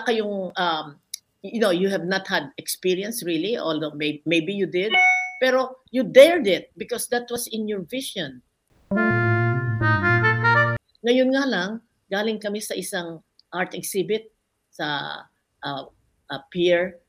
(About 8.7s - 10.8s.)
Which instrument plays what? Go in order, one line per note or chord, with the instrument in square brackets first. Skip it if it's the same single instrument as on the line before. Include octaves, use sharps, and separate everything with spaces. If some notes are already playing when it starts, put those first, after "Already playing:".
[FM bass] G3
[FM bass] A3 [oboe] F4
[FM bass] A#2
A2
A#2
C3
A2
[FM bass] A2 [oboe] D#4
[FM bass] G2
[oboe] F4
[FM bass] A#2
[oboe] A4
A#4
D5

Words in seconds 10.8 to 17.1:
Ngayon nga lang, galing kami sa isang art exhibit sa uh, uh, Pier